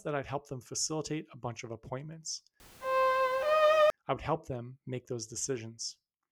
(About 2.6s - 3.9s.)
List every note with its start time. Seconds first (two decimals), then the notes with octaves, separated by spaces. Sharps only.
2.84 C5
3.45 D#5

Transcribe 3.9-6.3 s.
I would help them make those decisions.